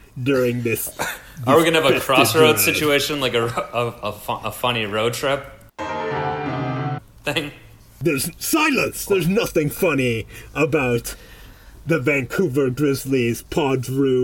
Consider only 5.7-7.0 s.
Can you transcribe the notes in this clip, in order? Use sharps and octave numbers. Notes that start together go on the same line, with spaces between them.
D#2 D#3 C5
A#4
A4
D2 D3 G4
D2 C3 D#3
D3 F#4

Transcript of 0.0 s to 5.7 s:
during this. Are we to have a crossroads situation, like a, a, a, a funny road trip